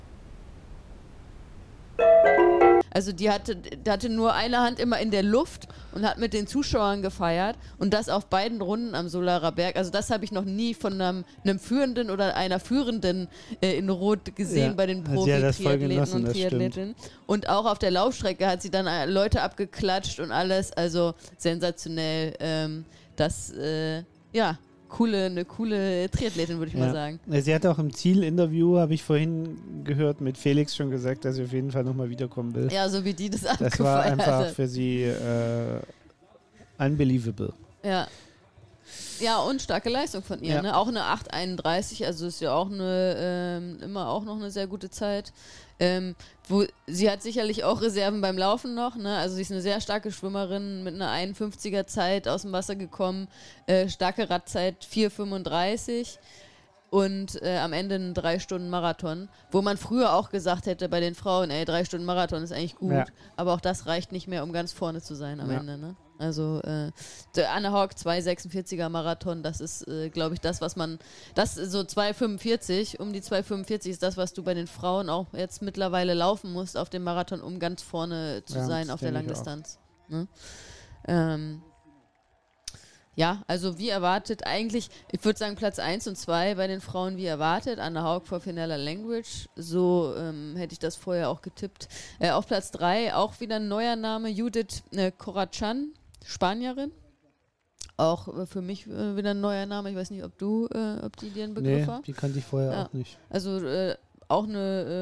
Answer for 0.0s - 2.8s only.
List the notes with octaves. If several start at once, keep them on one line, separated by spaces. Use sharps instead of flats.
A#4 D#5 E5 D6
G#4 C#5 F5 F#5
F4 G#4 B5
F4 G4 A#4 F5 G5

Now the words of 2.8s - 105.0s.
Also die hatte, die hatte nur eine Hand immer in der Luft und hat mit den Zuschauern gefeiert und das auf beiden Runden am Solarer Berg. Also das habe ich noch nie von einem, einem Führenden oder einer Führenden äh, in Rot gesehen Ja, bei den Profi-Triathleten und. Triathletinnen. Und auch auf der Laufstrecke hat sie dann äh, Leute abgeklatscht und alles. Also sensationell. Ähm, das, äh, ja, coole, eine coole Triathletin, würde ich mal sagen. Sie hat auch im Zielinterview, habe ich vorhin gehört, mit Felix schon gesagt, dass sie auf jeden Fall nochmal wiederkommen will. Ja, so wie die das das war abgefeiert einfach für sie äh, unbelievable. Ja. Ja, und starke Leistung von ihr. Ja. Ne? Auch eine 8,31, also ist ja auch eine, ähm, immer auch noch eine sehr gute Zeit. Ähm, wo, sie hat sicherlich auch Reserven beim Laufen noch. Ne? Also sie ist eine sehr starke Schwimmerin mit einer 51er Zeit aus dem Wasser gekommen. Äh, starke Radzeit 4,35 und äh, am Ende ein drei Stunden Marathon, wo man früher auch gesagt hätte bei den Frauen, ey, drei Stunden Marathon ist eigentlich gut, Ja. aber auch das reicht nicht mehr, um ganz vorne zu sein am Ja. Ende. Ne? Also äh, der Anne Hawk 2,46er Marathon, das ist, äh, glaube ich, das, was man, das ist so 2,45, um die 2,45 ist das, was du bei den Frauen auch jetzt mittlerweile laufen musst auf dem Marathon, um ganz vorne zu Ja, sein auf der. Langdistanz. Ne? Ähm, ja, also wie erwartet, eigentlich, ich würde sagen Platz 1 und 2 bei den Frauen wie erwartet, Anna Haug vor Finella Language, so ähm, hätte ich das vorher auch getippt. Äh, auf Platz 3 auch wieder ein neuer Name, Judith äh, Corachan, Spanierin. Auch äh, für mich äh, wieder ein neuer Name, ich weiß nicht, ob du, äh, ob die dir ein Begriff Nee, war. die kannte ich vorher Ja. auch nicht. Also auch eine